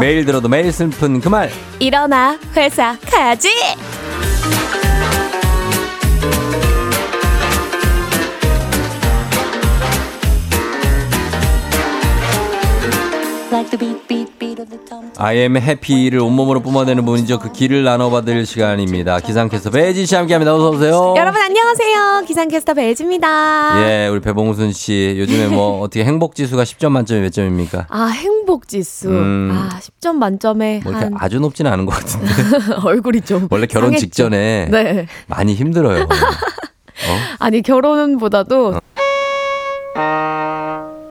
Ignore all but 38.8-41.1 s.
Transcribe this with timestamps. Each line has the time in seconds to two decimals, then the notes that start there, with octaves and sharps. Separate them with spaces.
38.97 C#5
39.95 D#3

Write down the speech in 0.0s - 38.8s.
매일 들어도 매일 슬픈 그 말 일어나 회사 가 am happy를 온몸으로 뿜어내는 분이죠. 그 길을 나눠받을 시간입니다. 기상캐스터 배지 씨 함께합니다. 어서 오세요. 여러분 안녕하세요. 기상캐스터 배지입니다. 예, 우리 배봉순 씨 요즘에 뭐 어떻게 행복 지수가 10점 만점에 몇 점입니까? 아 행복 지수. 음. 아 10점 만점에 뭐 이렇게 한 아주 높지는 않은 것 같은데 얼굴이 좀 원래 결혼 상했죠. 직전에 네. 많이 힘들어요. 아니 결혼보다도 어.